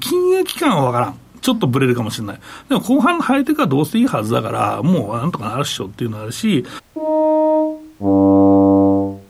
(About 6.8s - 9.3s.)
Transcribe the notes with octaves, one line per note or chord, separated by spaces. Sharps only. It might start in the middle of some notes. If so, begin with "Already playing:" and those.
D#4
G2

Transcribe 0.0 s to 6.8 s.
金融機関はわからん。ちょっとぶれるかもしれない。でも後半のハイテクはどうせいいはずだから、もうなんとかなるっしょっていうのあるし、